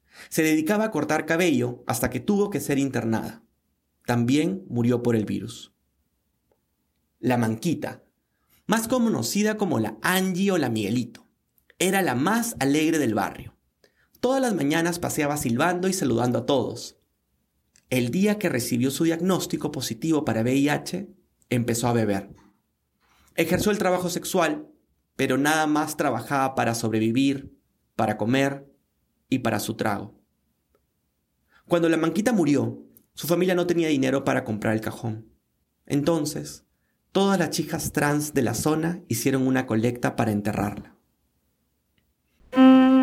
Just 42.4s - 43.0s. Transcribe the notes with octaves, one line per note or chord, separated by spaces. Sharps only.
C4